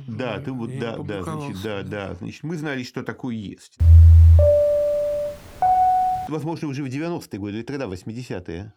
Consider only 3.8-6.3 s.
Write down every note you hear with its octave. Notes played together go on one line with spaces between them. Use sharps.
E2
D5
F#5